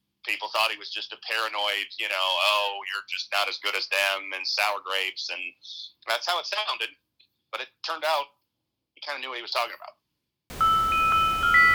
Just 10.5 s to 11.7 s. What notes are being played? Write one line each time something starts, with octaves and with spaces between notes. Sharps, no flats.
E6
D#7
E6
F6
B6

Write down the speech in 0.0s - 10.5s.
people thought he was just a paranoid. You know, oh, you're just not as good as them, and sour grapes, and that's how it sounded. But it turned out he kind of knew what he was talking about.